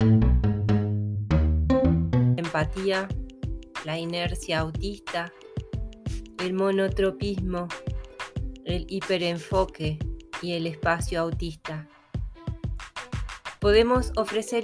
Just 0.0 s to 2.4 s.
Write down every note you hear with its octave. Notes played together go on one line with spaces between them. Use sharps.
A2
B1
G#2
G#2
D#2
C4
E2
B2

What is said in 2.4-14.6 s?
empatía, la inercia autista, el monotropismo, el hiperenfoque y el espacio autista. Podemos ofrecer